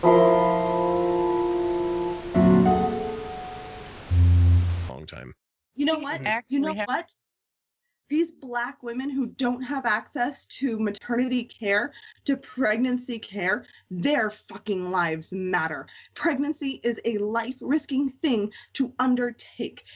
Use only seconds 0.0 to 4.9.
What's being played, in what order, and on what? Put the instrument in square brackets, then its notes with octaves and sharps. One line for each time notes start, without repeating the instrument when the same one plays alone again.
[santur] F3 E4 A#4 C6
[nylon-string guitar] D2 A#2 F#3 C4 D4 E5
G#4 A4 F#5
[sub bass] F2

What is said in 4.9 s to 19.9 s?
long time you know what? Actually You know have- what? These black women who don't have access to maternity care, to pregnancy care, their fucking lives matter. Pregnancy is a life risking thing to undertake.